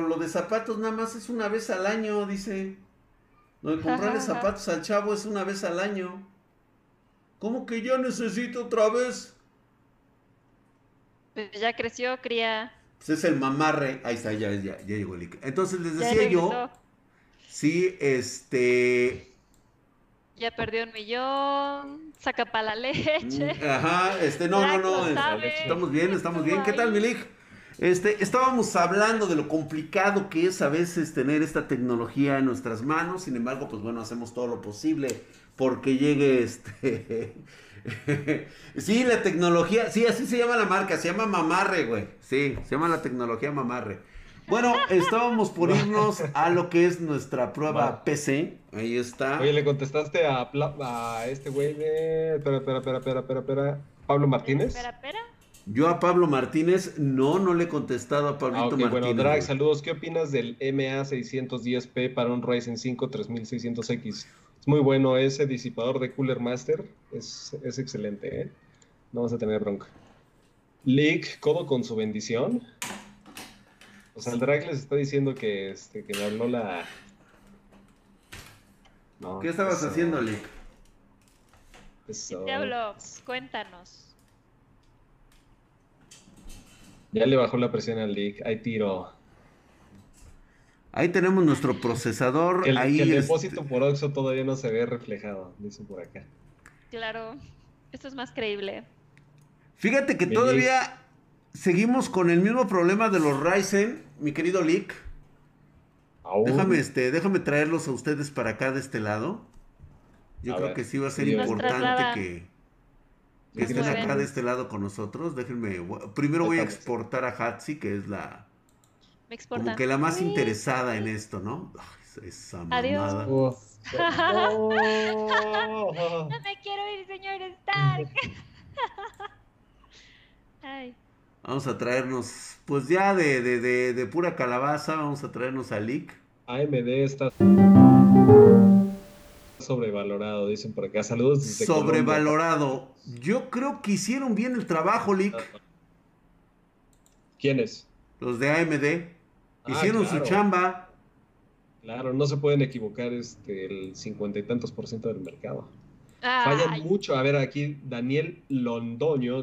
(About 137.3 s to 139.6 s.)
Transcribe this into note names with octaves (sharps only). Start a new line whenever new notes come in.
G3 F4
G3 G4
C3 E4
F4
G3
C3
G4
A#2 G#4
A#4
G3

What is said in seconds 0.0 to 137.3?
lo de zapatos nada más es una vez al año, dice. Lo de comprarle zapatos al chavo es una vez al año. ¿Cómo que ya necesito otra vez? Pues ya creció, cría. Pues es el mamarre. Ahí está, ya, ya, ya llegó el Entonces les decía yo. Sí, este. Ya perdió un millón, saca para la leche. Mm, ajá, este, no, no, no. Estamos bien, estamos bien. ¿Qué tal, Milik? Este, estábamos hablando de lo complicado que es a veces tener esta tecnología en nuestras manos, sin embargo, pues bueno, hacemos todo lo posible porque llegue este... sí, la tecnología, sí, así se llama la marca, se llama Mamarre, güey. Sí, se llama la tecnología Mamarre. Bueno, estábamos por irnos a lo que es nuestra prueba PC. Ahí está. Oye, le contestaste a, a este güey de... Espera, espera, espera, espera, espera, Pablo Martínez. Espera, espera. Yo a Pablo Martínez no, no le he contestado a Pablito ah, Martínez. Bueno, Drag, saludos. ¿Qué opinas del MA610P para un Ryzen 5 3600X? Es muy bueno ese disipador de Cooler Master. Es, excelente, ¿eh? No vas a tener bronca. Leak, codo con su bendición. O sea, el Drag les está diciendo que, este, que me habló la... ¿Qué estabas? ¿Qué te habló? Cuéntanos. Ya le bajó la presión al leak, hay tiro. Ahí tenemos nuestro procesador. el, ahí el depósito por Oxo todavía no se ve reflejado, dicen por acá. Claro, esto es más creíble. Fíjate que todavía seguimos con el mismo problema de los Ryzen, mi querido Leak. Déjame, este, déjame traerlos a ustedes para acá de este lado. Yo creo que sí va a ser importante que, que estén acá de este lado con nosotros. Déjenme. Primero voy a exportar a Hatsi, que es la. como que la más interesada en esto, ¿no? esa Adiós. no me quiero ir, señor Stark. Vamos a traernos, pues ya de, de, de, pura calabaza, vamos a traernos a Lick. AMD está